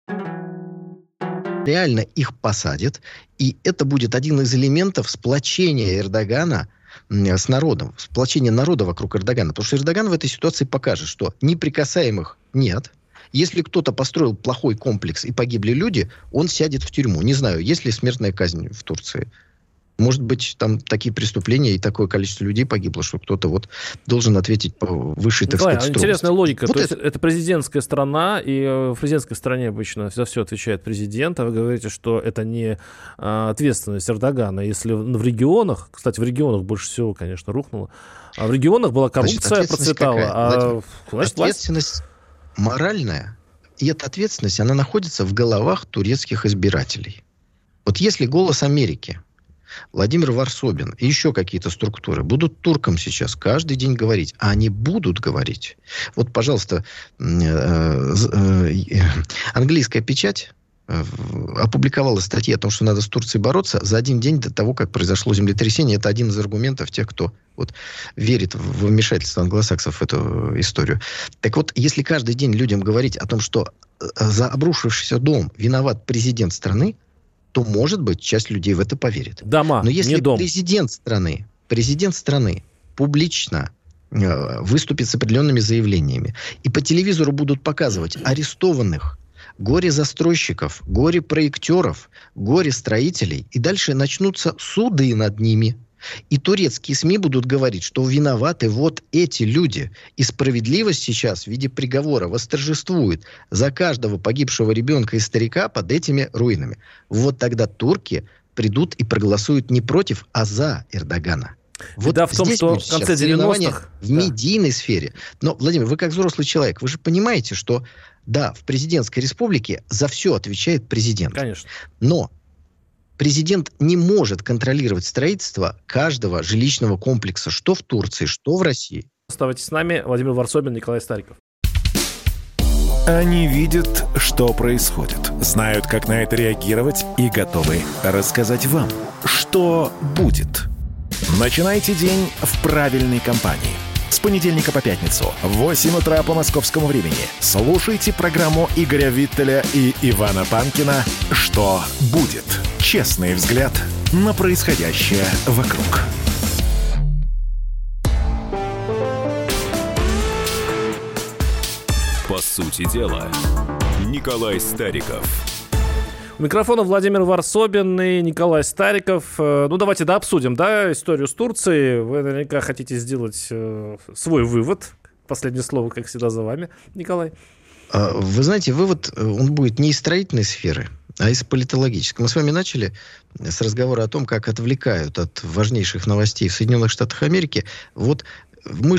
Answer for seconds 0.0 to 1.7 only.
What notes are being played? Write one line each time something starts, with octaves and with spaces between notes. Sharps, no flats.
F#3 G#3
G3
E3 F#3
E3 F#3
F3 G3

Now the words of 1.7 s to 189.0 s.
реально их посадит, и это будет один из элементов сплочения Эрдогана с народом, сплочения народа вокруг Эрдогана. Потому что Эрдоган в этой ситуации покажет, что неприкасаемых нет. Если кто-то построил плохой комплекс и погибли люди, он сядет в тюрьму. Не знаю, есть ли смертная казнь в Турции. Может быть, там такие преступления и такое количество людей погибло, что кто-то вот должен ответить по высшей, так Николай, сказать, строгости. интересная логика. Вот То это... есть это президентская страна, и э, в президентской стране обычно за все отвечает президент, а вы говорите, что это не а, ответственность Эрдогана. Если в регионах, кстати, в регионах больше всего, конечно, рухнуло, а в регионах была коррупция, значит, процветала, какая? а значит, ответственность власть... моральная, и эта ответственность, она находится в головах турецких избирателей. Вот если «Голос Америки» Владимир Варсобин и еще какие-то структуры будут туркам сейчас каждый день говорить, а они будут говорить. Вот, пожалуйста, э, э, английская печать э, опубликовала статьи о том, что надо с Турцией бороться за один день до того, как произошло землетрясение. Это один из аргументов тех, кто вот, верит в вмешательство англосаксов в эту историю. Так вот, если каждый день людям говорить о том, что за обрушившийся дом виноват президент страны, то, может быть, часть людей в это поверит. Дома, Но если не дом. президент страны, президент страны публично э, выступит с определенными заявлениями, и по телевизору будут показывать арестованных горе-застройщиков, горе-проектеров, горе-строителей, и дальше начнутся суды над ними– и турецкие СМИ будут говорить, что виноваты вот эти люди. И справедливость сейчас в виде приговора восторжествует за каждого погибшего ребенка и старика под этими руинами. Вот тогда турки придут и проголосуют не против, а за Эрдогана. Вот Беда в том, что в конце 90-х... В да. медийной сфере. Но, Владимир, вы как взрослый человек, вы же понимаете, что, да, в президентской республике за все отвечает президент. Конечно. Но президент не может контролировать строительство каждого жилищного комплекса, что в Турции, что в России. Оставайтесь с нами. Владимир Варсобин, Николай Стариков. Они видят, что происходит, знают, как на это реагировать и готовы рассказать вам, что будет. Начинайте день в правильной компании– с понедельника по пятницу в 8 утра по московскому времени. Слушайте программу Игоря Виттеля и Ивана Панкина «Что будет?» Честный взгляд на происходящее вокруг. По сути дела, Николай Стариков– у микрофона Владимир Варсобин и Николай Стариков. Э, ну, давайте да, обсудим, да, историю с Турцией. Вы наверняка хотите сделать э, свой вывод. Последнее слово, как всегда, за вами, Николай. А, вы знаете, вывод, э, он будет не из строительной сферы, а из политологической. Мы с вами начали с разговора о том, как отвлекают от важнейших новостей в Соединенных Штатах Америки. Вот мы